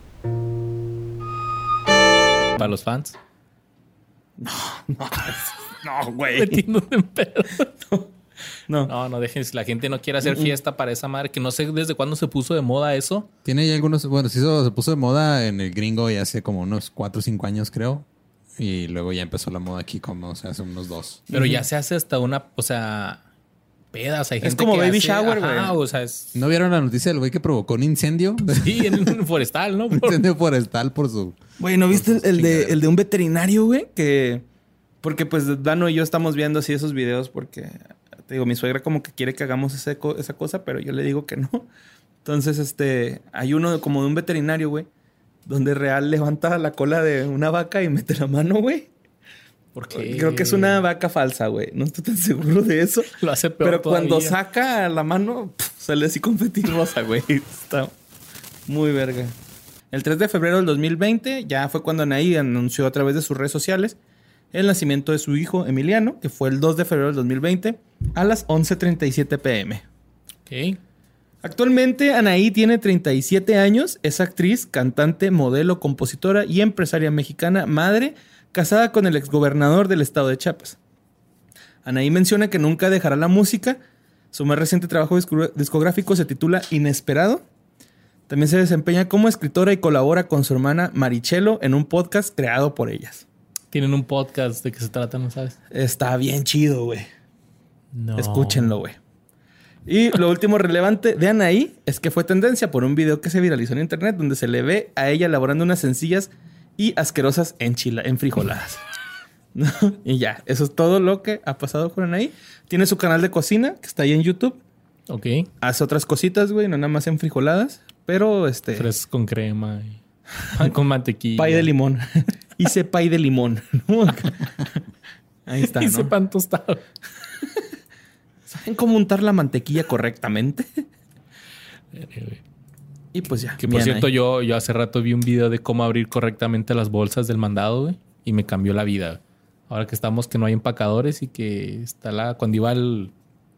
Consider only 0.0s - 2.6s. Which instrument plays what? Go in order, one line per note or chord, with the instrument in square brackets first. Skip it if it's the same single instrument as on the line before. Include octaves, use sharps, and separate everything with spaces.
[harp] A#2
[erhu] D#6
[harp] C2 E6 [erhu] A4 [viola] D5